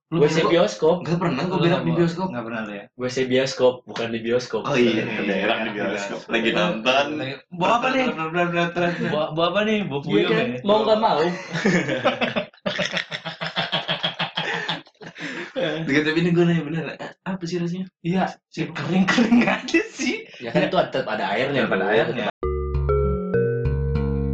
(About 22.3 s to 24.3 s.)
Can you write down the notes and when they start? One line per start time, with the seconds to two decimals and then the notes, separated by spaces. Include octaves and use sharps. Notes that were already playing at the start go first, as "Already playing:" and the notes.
22.43 C#2 F#4
22.74 C#2
22.89 G#4
23.04 F#3
23.34 B2 A#4
23.65 C#2
23.94 C#2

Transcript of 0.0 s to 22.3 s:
Lu WC pernah- bioskop. Nggak pernah gue berak di bioskop. Nggak pernah ya. WC bioskop, bukan di bioskop. Oh iya, Iya, berak di iya, bioskop. iya. Lagi nonton. Bawa apa nih? Bawa, apa nih? Bawa Iya puyuh kan? ya? Mau nggak mau. Dengan tapi ini gue nanya bener, eh, apa sih rasanya? Iya, sih kering-kering aja sih. Ya kan itu tetap ada airnya. Ada airnya.